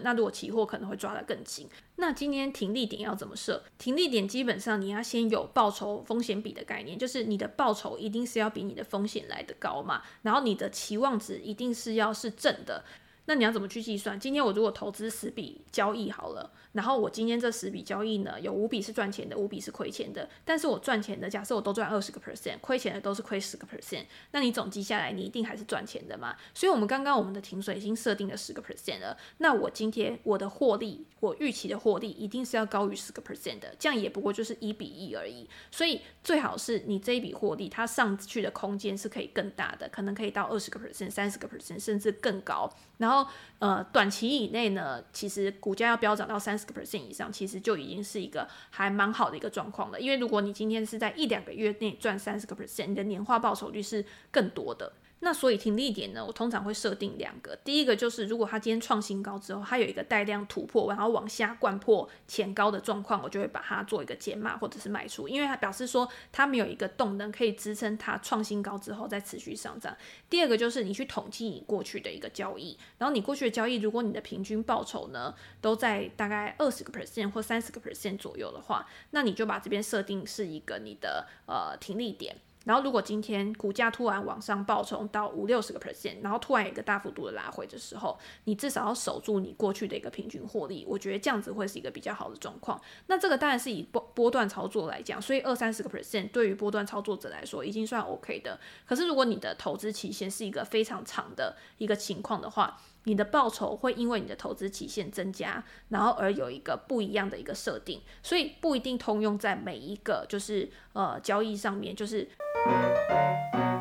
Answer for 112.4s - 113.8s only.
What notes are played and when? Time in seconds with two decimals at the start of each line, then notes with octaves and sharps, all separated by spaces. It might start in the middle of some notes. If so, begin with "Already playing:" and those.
Already playing: D5
112.55 A#4
112.65 B2 F#3 B4
112.82 D5
112.95 D#5
113.09 D3 F#3 F5
113.53 B2 F#3 F#5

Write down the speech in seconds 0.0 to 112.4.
那如果期货可能会抓得更紧。那今天停利点要怎么设？停利点基本上你要先有报酬风险比的概念，就是你的报酬一定是要比你的风险来得高嘛，然后你的期望值一定是要是正的。那你要怎么去计算？今天我如果投资十笔交易好了，然后我今天这十笔交易呢，有五笔是赚钱的，五笔是亏钱的。但是我赚钱的，假设我都赚二十个 percent，亏钱的都是亏十个 percent，那你总计下来，你一定还是赚钱的嘛？所以，我们刚刚我们的停损已经设定了十个 percent 了。那我今天我的获利，我预期的获利一定是要高于十个 percent 的，这样也不过就是一比一而已。所以，最好是你这一笔获利，它上去的空间是可以更大的，可能可以到二十个 percent、三十个 percent，甚至更高。然后。呃，短期以内呢，其实股价要飙涨到三十个 percent 以上，其实就已经是一个还蛮好的一个状况了。因为如果你今天是在一两个月内赚三十个 percent，你的年化报酬率是更多的。那所以停利点呢，我通常会设定两个。第一个就是，如果它今天创新高之后，它有一个带量突破，然后往下灌破前高的状况，我就会把它做一个减码或者是卖出，因为它表示说它没有一个动能可以支撑它创新高之后再持续上涨。第二个就是你去统计你过去的一个交易，然后你过去的交易，如果你的平均报酬呢都在大概二十个 percent 或三十个 percent 左右的话，那你就把这边设定是一个你的呃停利点。然后，如果今天股价突然往上暴冲到五六十个 percent，然后突然有一个大幅度的拉回的时候，你至少要守住你过去的一个平均获利。我觉得这样子会是一个比较好的状况。那这个当然是以波波段操作来讲，所以二三十个 percent 对于波段操作者来说已经算 OK 的。可是如果你的投资期限是一个非常长的一个情况的话，你的报酬会因为你的投资期限增加，然后而有一个不一样的一个设定，所以不一定通用在每一个就是呃交易上面，就是。